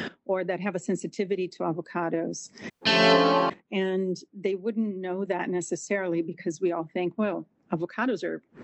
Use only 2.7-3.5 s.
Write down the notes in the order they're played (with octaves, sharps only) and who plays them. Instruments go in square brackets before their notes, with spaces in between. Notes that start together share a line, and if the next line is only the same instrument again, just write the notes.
[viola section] D3 F3 C#4 G4 [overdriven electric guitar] A3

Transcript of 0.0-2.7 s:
or that have a sensitivity to avocados.